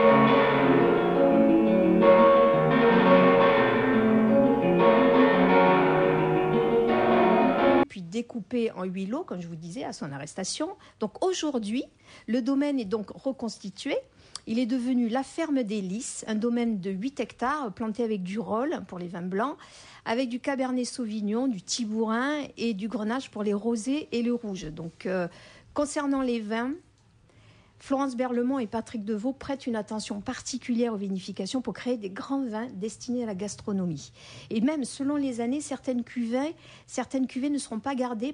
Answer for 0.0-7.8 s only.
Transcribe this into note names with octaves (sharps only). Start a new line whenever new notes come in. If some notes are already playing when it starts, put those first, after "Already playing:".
Already playing: A3 A#4 C#5
C#3
C4 A4 C5
C#3
F3
A#3
F3
C#4
A2
A2
F#3
A2
A#3 A#4 C#5
A#3
A#3
D#3
C4 C5
A#4
F#3 A4 C5
C3 A#4 C#5
C3
C4 A4 C5
A#2
A#2
A3
C3
C#4
A#3
F3
A3 A#4 C#5
C4
C4 A4 C5
F#3
C#4 F#4 A#4
D#3
D#3
D#3
D#3
D#3
A#3
A#3
A#2 D#4 F#4
F#3
F4
A3 D#4
C4
A#2 C#4 F4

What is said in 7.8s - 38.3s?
puis découpé en huit lots, comme je vous disais, à son arrestation. Donc aujourd'hui, le domaine est donc reconstitué. Il est devenu la ferme des Lys, un domaine de 8 hectares planté avec du rôle pour les vins blancs, avec du cabernet sauvignon, du tibourin et du grenache pour les rosés et le rouge. Donc euh, concernant les vins, Florence Berlemont et Patrick Deveau prêtent une attention particulière aux vinifications pour créer des grands vins destinés à la gastronomie. Et même selon les années, certaines cuvées, certaines cuvées ne seront pas gardées